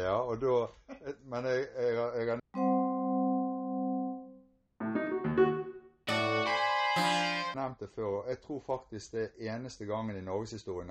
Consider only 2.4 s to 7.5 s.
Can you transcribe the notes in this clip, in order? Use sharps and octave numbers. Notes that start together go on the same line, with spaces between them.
G3 C4 C5 F#5
A2
D#4
F#4
D#2
F#4
A2 F#4 D5
C5 G#5 B5
F3 D4